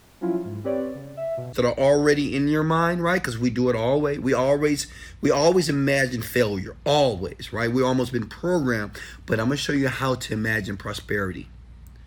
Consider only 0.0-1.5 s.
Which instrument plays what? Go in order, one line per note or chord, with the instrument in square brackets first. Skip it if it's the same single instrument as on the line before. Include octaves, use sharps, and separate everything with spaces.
[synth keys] F3 F#3 C#4 E4 F4
G#2
C4 G4 B4 C#5 D5
C#3
E5
B2